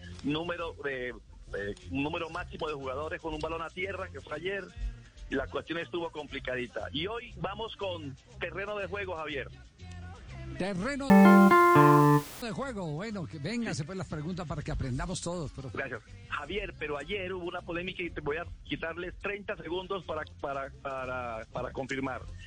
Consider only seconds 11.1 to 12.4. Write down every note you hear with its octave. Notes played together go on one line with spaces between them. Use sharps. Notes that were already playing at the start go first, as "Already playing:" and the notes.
Already playing: G3 A4
F4
F4
D3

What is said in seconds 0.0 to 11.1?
número de, de un número máximo de jugadores con un balón a tierra, que fue ayer. La cuestión estuvo complicadita. Y hoy vamos con terreno de juego, Javier. Terreno